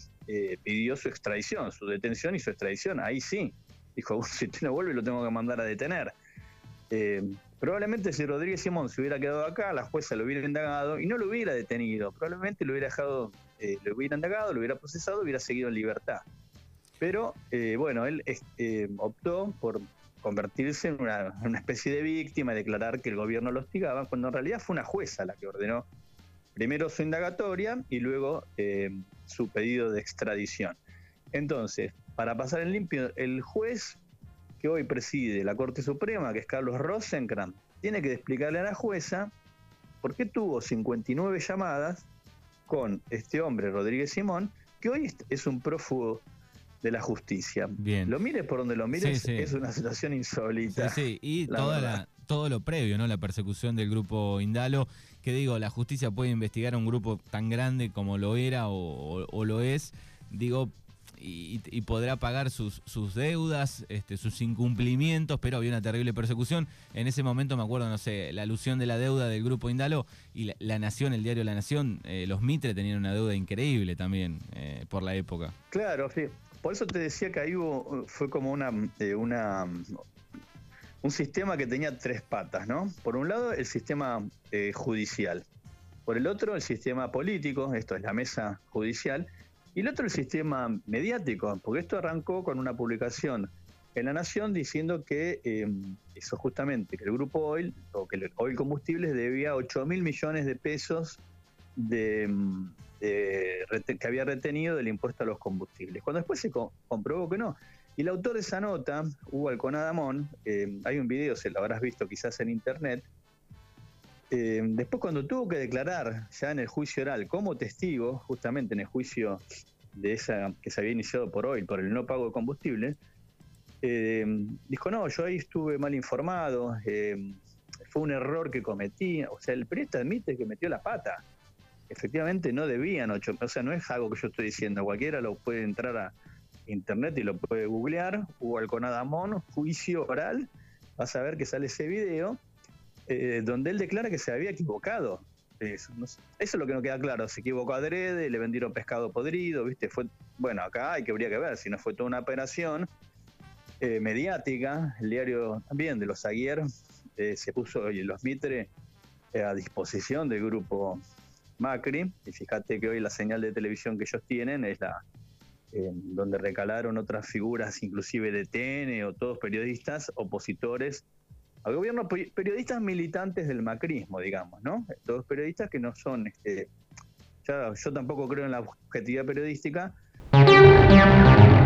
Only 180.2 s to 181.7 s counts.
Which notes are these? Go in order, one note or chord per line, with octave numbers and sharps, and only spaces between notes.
C#3
G4
F#1
B1
G3
C2
C3
G#2
F1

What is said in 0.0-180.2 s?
eh, pidió su extradición, su detención y su extradición. Ahí sí. Dijo, si usted no vuelve, lo tengo que mandar a detener. Eh, probablemente si Rodríguez Simón se hubiera quedado acá, la jueza lo hubiera indagado y no lo hubiera detenido. Probablemente lo hubiera dejado, eh, lo hubiera indagado, lo hubiera procesado, hubiera seguido en libertad. Pero bueno, él optó por convertirse en una, especie de víctima y declarar que el gobierno lo hostigaba, cuando en realidad fue una jueza la que ordenó primero su indagatoria y luego eh, su pedido de extradición. Entonces, para pasar en limpio, el juez que hoy preside la Corte Suprema, que es Carlos Rosenkrantz, tiene que explicarle a la jueza por qué tuvo 59 llamadas con este hombre, Rodríguez Simón, que hoy es un prófugo de la justicia. Bien. Lo mires por donde lo mires, es una situación insólita. Sí, sí. y toda todo lo previo, ¿no? La persecución del grupo Indalo, que digo, la justicia puede investigar a un grupo tan grande como lo era o, lo es, digo, y, podrá pagar sus, sus deudas, este, sus incumplimientos, pero había una terrible persecución. En ese momento me acuerdo, no sé, la alusión de la deuda del grupo Indalo y la, Nación, el diario La Nación, eh, los Mitre tenían una deuda increíble también eh, por la época. Claro, sí. Por eso te decía que ahí hubo, fue como una, eh, una, un sistema que tenía tres patas, ¿no? Por un lado, el sistema eh, judicial. Por el otro, el sistema político, esto es la mesa judicial. Y el otro, el sistema mediático, porque esto arrancó con una publicación en La Nación diciendo que em, eso justamente, que el grupo Oil, o que el Oil Combustibles debía 8 mil millones de pesos de, eh, que había retenido del impuesto a los combustibles, cuando después se comprobó que no. Y el autor de esa nota, Hugo Alconadamón, eh, hay un video, se lo habrás visto quizás en internet, eh, después cuando tuvo que declarar ya en el juicio oral como testigo, justamente en el juicio de esa que se había iniciado por hoy, por el no pago de combustible, dijo, no, yo ahí estuve mal informado, fue un error que cometí, o sea, el periodista admite que metió la pata, efectivamente no debían ocho, o sea, no es algo que yo estoy diciendo, cualquiera lo puede entrar a internet y lo puede googlear, Hugo Alconadamón, juicio oral, vas a ver que sale ese video, eh, donde él declara que se había equivocado. Eso, es lo que no queda claro, se equivocó adrede, le vendieron pescado podrido, ¿viste? Fue, bueno, acá hay que habría que ver, si no fue toda una operación eh, mediática, el diario también de los Aguier eh, se puso, y los Mitre, a disposición del grupo Macri, y fíjate que hoy la señal de televisión que ellos tienen es la donde recalaron otras figuras, inclusive de TN o todos periodistas opositores al gobierno, periodistas militantes del macrismo, digamos, ¿no? Todos periodistas que no son, este, yo tampoco creo en la objetividad periodística,